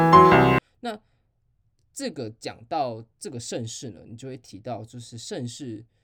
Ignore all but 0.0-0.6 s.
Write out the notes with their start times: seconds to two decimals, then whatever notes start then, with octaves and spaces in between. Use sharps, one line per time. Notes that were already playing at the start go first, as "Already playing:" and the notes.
Already playing: E3
0.12 F#3 C6
0.31 C2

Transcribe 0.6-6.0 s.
那。这个讲到这个盛世呢，你就会提到，就是盛世